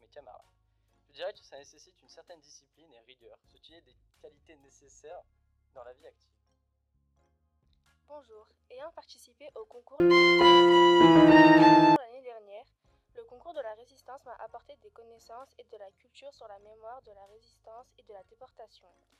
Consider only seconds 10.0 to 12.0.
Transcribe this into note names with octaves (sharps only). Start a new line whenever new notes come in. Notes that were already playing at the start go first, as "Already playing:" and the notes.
Already playing: F3 F4
C6
F3 F4 B5
B5
E3 E4
D#3 D#4
D#3 D#4 A#5
A5